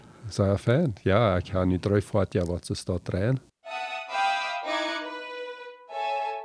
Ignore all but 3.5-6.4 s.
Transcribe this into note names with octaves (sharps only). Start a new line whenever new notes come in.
E5 F#5 A5 D#6
E5 F5 G5 B5 D6 D#6
D#4 E4 D6 F#6 G#6 C#7
B4
A4 C#5 E5 G#5